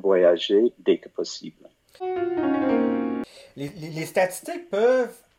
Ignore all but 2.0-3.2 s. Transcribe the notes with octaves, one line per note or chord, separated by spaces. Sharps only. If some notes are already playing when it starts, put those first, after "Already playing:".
Already playing: F#4
F4
D#4
C#4
C#4
C4
A#3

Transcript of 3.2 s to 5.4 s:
Les, les statistiques peuvent